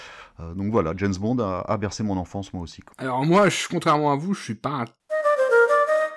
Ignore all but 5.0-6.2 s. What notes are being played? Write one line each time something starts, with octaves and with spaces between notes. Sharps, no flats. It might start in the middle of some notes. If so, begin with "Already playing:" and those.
D#5
D5
C5
A#4
D5
D#5